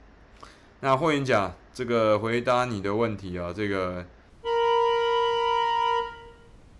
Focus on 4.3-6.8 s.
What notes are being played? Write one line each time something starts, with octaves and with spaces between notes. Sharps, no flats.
A#4 B5